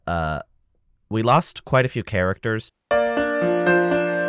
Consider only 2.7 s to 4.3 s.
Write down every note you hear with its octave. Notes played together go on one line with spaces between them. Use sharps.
A#3 D5
D4
F3
F3 C5
D4